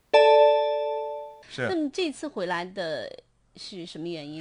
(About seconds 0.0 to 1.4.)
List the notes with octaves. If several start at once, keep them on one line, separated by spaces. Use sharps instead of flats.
A4 D5 A5